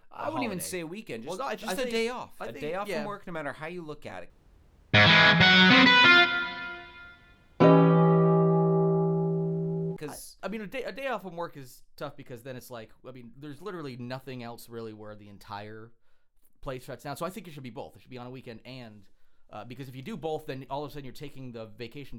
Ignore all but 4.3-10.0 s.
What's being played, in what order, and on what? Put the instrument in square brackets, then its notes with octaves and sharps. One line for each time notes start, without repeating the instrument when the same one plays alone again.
[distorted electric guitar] G#2
E3 G#3
F#3 F#5
B3 C4
B4
F4
[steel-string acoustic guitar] E3 C#4 G4 D#5